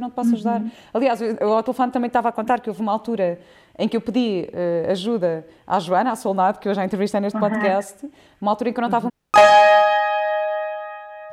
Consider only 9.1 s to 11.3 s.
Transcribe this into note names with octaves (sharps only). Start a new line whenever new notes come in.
D#5 G#5 D#6